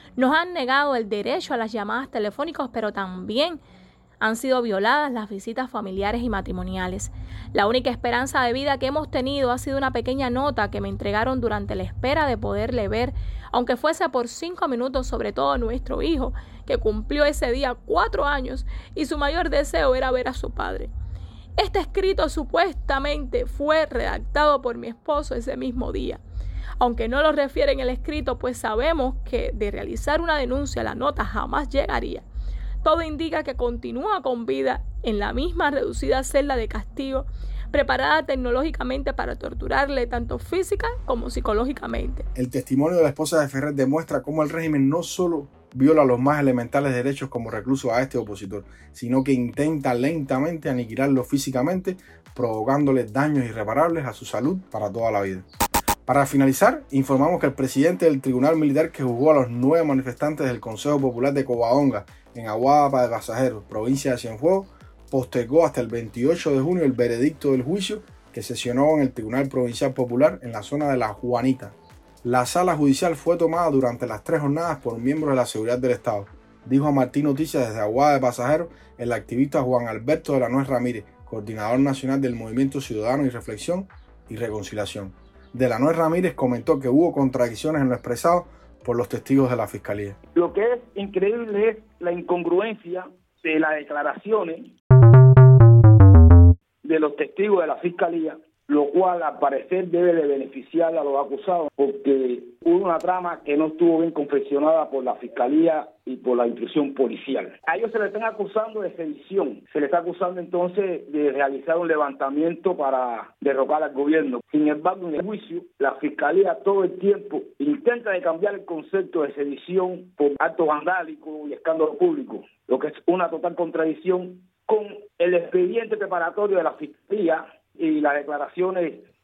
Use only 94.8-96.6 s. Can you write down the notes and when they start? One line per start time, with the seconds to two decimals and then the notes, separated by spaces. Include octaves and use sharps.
94.91 C3
95.02 A#2
95.13 C3
95.37 C3
95.60 A#2
95.84 A2
96.00 G2
96.14 E2
96.30 F2